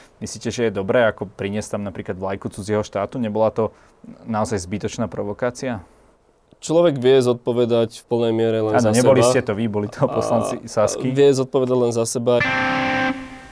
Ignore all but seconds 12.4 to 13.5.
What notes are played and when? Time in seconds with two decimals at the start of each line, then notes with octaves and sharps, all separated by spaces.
12.41 C4 D4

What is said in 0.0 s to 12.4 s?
myslíte, že je dobré ako priniesť tam napríklad vlajku cudzieho štátu? Nebola to naozaj zbytočná provokácia? Človek vie zodpovedať v plnej miere len ano, za neboli seba. ste to vy, boli to poslanci Sasky. Vie zodpovedať len za seba.